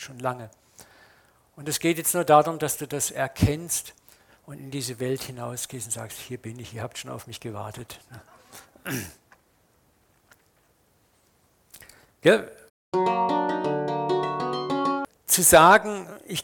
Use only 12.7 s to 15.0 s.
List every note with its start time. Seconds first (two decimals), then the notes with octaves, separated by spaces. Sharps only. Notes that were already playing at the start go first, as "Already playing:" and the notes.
12.94 F#3
13.06 A#3
13.29 D4
13.49 D#4
13.64 D3
13.88 A#3
14.09 F#4
14.23 E5
14.40 B3
14.53 C6
14.70 C#4
14.85 C#4